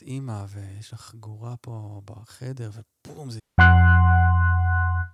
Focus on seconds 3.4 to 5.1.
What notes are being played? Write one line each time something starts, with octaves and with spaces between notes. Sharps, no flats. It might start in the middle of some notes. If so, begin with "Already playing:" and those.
F2 F#5 C6 F#6